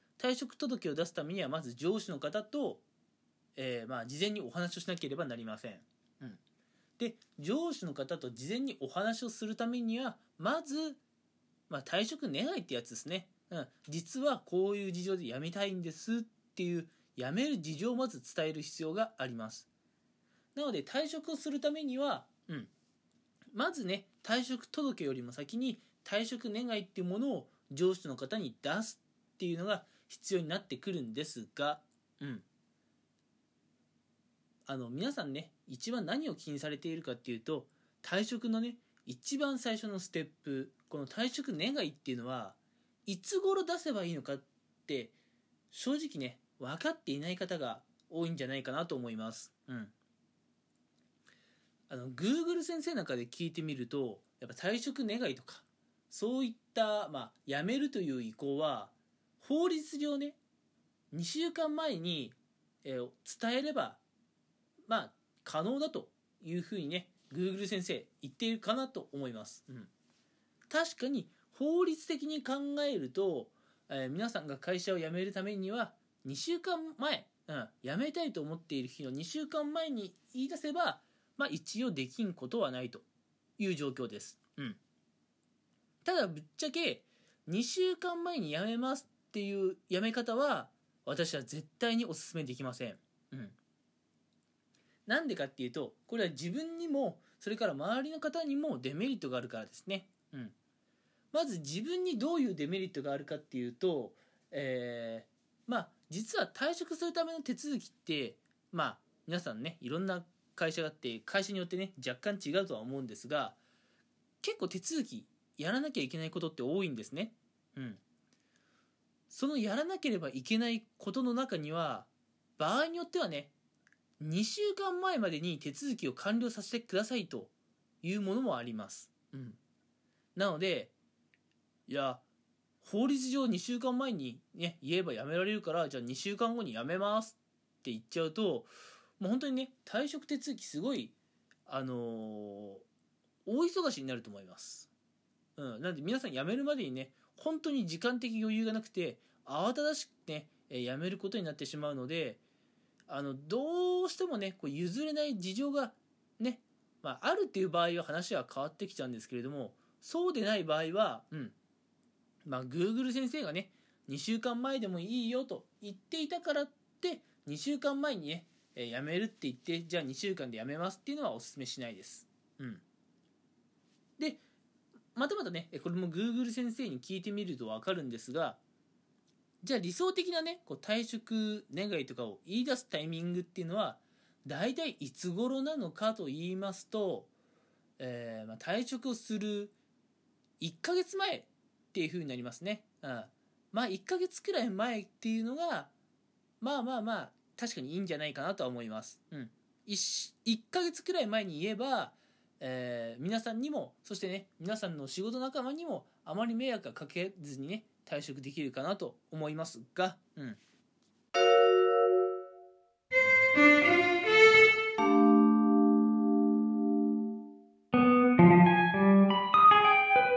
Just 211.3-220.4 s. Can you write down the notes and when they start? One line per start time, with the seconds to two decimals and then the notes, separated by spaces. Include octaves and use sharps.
211.34 F#4 A#4 C#5 F5 E6
213.12 C5
213.55 D4
213.85 F4
214.26 A4
214.98 A3 D4 G4 F5
217.94 B3
218.39 F3
218.50 F3
218.66 G#5
218.94 G3
219.30 B5
219.54 D#6
219.71 G#4
219.85 G5
220.16 B4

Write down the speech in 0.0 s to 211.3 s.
退職届を出すためにはまず上司の方と、えー、まあ事前にお話をしなければなりません。うん、で上司の方と事前にお話をするためにはまず、まあ、退職願ってやつですね、うん、実はこういう事情で辞めたいんですっていう辞める事情をまず伝える必要があります。なので退職をするためには、うん、まずね退職届よりも先に退職願いっていうものを上司の方に出すっていうのが必要になってくるんですが、うん、あの皆さんね一番何を気にされているかっていうと退職のね一番最初のステップこの退職願いっていうのはいつ頃出せばいいのかって正直ね分かっていない方が多いんじゃないかなと思います。うん あの Google 先生なんかで聞いてみるとやっぱ退職願いとか そういった、まあ、辞めるという意向は法律上ね 2週間前に、えー、伝えればまあ可能だと いうふうにね Google 先生言っているかなと思います、うん、確かに法律的に考えると、えー、皆さんが会社を辞めるためには 2週間前、うん、辞めたいと思っている日の2週間前に言い出せば まあ一応できんことはないという状況です。うん。ただぶっちゃけ 2週間前に辞めますっていう辞め方は 私は絶対にお勧めできません。うん。なんでかっていうとこれは自分にもそれから周りの方にもデメリットがあるからですね。うん。まず自分にどういうデメリットがあるかっていうと、えー、まあ実は退職するための手続きってまあ皆さんねいろんな会社があって会社によってね若干違うとは思うんですが結構手続きやらなきゃいけないことって多いんですね。うん。そのやらなければいけないことの中には場合によってはね 2週間前までに手続きを完了させてくださいと いうものもあります。うん。なのでいや 法律上2週間前にね言えばやめられるからじゃあ2週間後に辞めます って言っちゃうともう本当にね退職手続きすごいあのー、大忙しになると思います。うん、なんで皆さん辞めるまでにね本当に時間的余裕がなくて慌ただしくね辞めることになってしまうのであのどうしてもねこう譲れない事情がね、まあ、あるっていう場合は話は変わってきちゃうんですけれどもそうでない場合は、うん。まあ、Google 先生がね 2週間前でもいいよと言っていたからっ て2週間前にねえ、辞めるって言ってじゃあ2週間で辞めますっていうのはお勧めしないです。うん、で またまたねこれも Google 先生に聞いてみると分かるんですが じゃあ理想的なねこう退職願いとかを言い出すタイミングっていうのは大体いつ頃なのかと言いますと、えー、まあ、退職をする 1ヶ月前っ ていうふうになりますね。うん、まあ1ヶ月くらい前っていうのが まあまあまあ確かにいいんじゃないかなとは思います。うん。1, 1ヶ月くらい前に言えば、えー、皆さんにもそしてね皆さんの仕事仲間にもあまり迷惑がかけずにね退職できるかなと思いますが、うん、